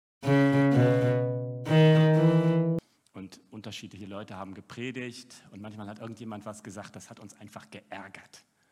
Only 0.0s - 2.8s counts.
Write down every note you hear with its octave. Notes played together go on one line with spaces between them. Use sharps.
C#3
B2
D#3
E3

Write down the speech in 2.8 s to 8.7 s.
und unterschiedliche Leute haben gepredigt und manchmal hat irgendjemand was gesagt, das hat uns einfach geärgert.